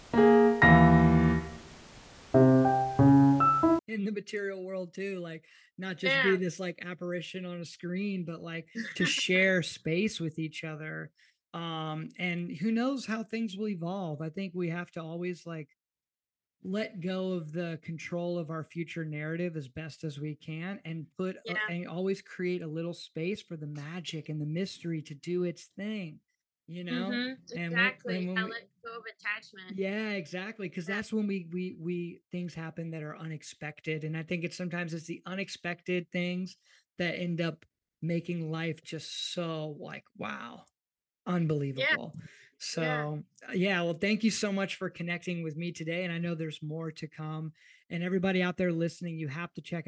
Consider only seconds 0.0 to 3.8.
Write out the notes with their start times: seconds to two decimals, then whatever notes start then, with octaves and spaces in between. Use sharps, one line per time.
0.13 A#3 G#4
0.62 D#2 E3 F5 A#6
2.34 C3
2.65 G5
2.99 C#3
3.40 E6
3.63 E4